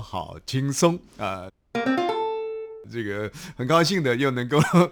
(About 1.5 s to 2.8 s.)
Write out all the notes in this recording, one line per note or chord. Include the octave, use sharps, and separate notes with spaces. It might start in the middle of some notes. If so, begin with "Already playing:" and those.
A#3
C4
F4
A4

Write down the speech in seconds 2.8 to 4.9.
这个很高兴的又能够